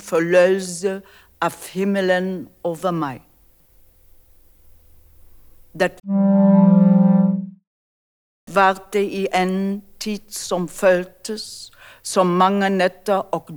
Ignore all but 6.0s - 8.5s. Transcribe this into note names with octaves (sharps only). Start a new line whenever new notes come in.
F3 G3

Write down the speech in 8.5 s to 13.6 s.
varte i en tid som føltes som mange netter og